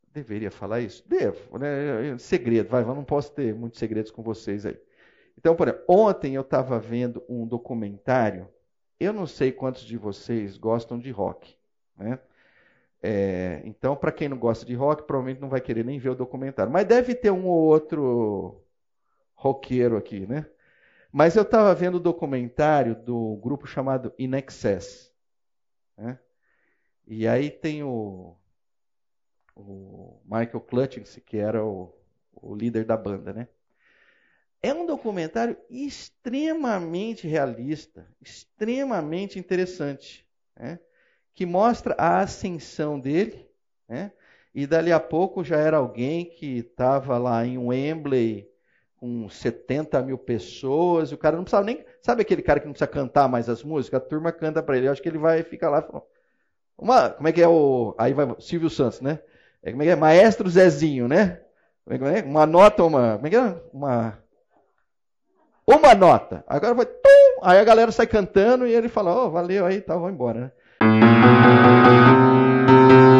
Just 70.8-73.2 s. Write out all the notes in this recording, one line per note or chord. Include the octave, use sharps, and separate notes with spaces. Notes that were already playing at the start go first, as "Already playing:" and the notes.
A2
A#2
B2
B2
B2
B2
C3
C3
C3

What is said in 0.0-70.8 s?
deveria falar isso? Devo, né? Segredo, vai, eu não posso ter muitos segredos com vocês aí. Então, por exemplo, ontem eu estava vendo um documentário. Eu não sei quantos de vocês gostam de rock, né? É, então, para quem não gosta de rock, provavelmente não vai querer nem ver o documentário. Mas deve ter um ou outro roqueiro aqui, né? Mas eu estava vendo o documentário do grupo chamado In Excess. Né? E aí tem o, o Michael Clutchings, que era o, o líder da banda, né? É um documentário extremamente realista, extremamente interessante, né? que mostra a ascensão dele, né? e dali a pouco já era alguém que estava lá em Wembley com 70 mil pessoas, e o cara não precisava nem. Sabe aquele cara que não precisa cantar mais as músicas? A turma canta para ele. Eu acho que ele vai ficar lá falando. Uma, como é que é o. Aí vai Silvio Santos, né? É, como é que é? Maestro Zezinho, né? É é? Uma nota, uma. Como é que é? Uma. Uma nota. Agora vai. Tum! Aí a galera sai cantando e ele fala, oh, valeu aí, tá, vou embora, né?